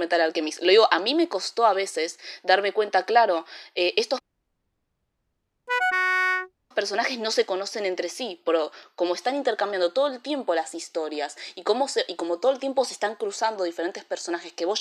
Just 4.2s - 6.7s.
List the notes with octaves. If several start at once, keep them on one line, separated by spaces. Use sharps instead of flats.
B4
F#5
F#4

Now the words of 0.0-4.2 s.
Metal Alchemist, lo digo, a mí me costó a veces darme cuenta, claro, eh, estos